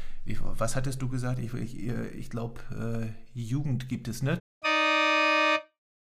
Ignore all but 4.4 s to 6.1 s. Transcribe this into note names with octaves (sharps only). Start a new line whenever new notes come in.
D#4 D5 D#6